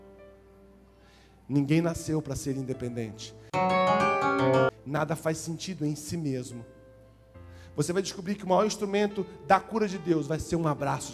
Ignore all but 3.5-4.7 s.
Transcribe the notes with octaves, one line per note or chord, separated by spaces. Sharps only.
F#3
C#5
G#3
G4
C#4
C3
A#3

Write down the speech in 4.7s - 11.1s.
Nada faz sentido em si mesmo. Você vai descobrir que o maior instrumento da cura de Deus vai ser um abraço